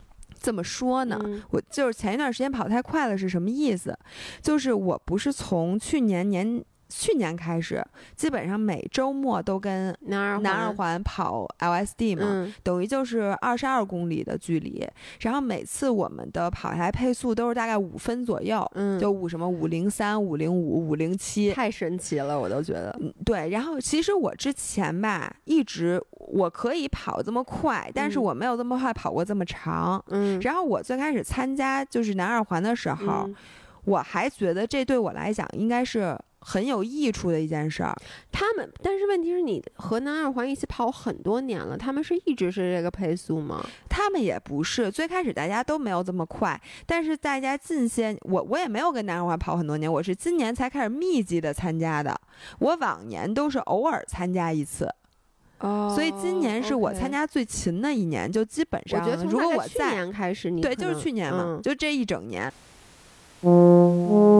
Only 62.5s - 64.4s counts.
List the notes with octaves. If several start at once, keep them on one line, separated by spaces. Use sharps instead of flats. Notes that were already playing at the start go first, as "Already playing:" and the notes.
F3
G#3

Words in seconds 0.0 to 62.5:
这么说呢？嗯我就是前一段时间跑太快了是什么意思？就是我不是从去年年去年开始，基本上每周末都跟南二南二环跑 LSD 嘛，嗯等于就是二十二公里的距离。然后每次我们的跑下来配速都是大概五分左右，嗯，就五什么五零三、五零五、五零七。太神奇了，我都觉得。嗯对，然后其实我之前吧，一直我可以跑这么快，但是嗯我没有这么快跑过这么长。嗯，然后我最开始参加就是南二环的时候，嗯我还觉得这对我来讲应该是很有益处的一件事儿。他们，但是问题是你和南二环一起跑很多年了，他们是一直是这个配速吗？他们也不是最开始大家都没有这么快，但是大家近些我我也没有跟南二环跑很多年，我是今年才开始密集的参加的。我往年都是偶尔参加一次，哦，所以今年是我参。加最勤的一年，就基本上我觉得从我在，年开始你，对，就是去年嘛，就这一整年。